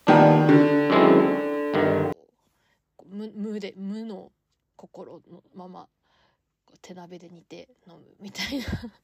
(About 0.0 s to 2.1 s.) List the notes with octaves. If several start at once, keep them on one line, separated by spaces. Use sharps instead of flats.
A#1 A#2 D#3 G3 B3 D4
D3
F#2 D#3 G#3 C4 E4
G1 G2 D#3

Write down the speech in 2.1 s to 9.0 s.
無無で無の心のまま手鍋で煮て飲むみたいな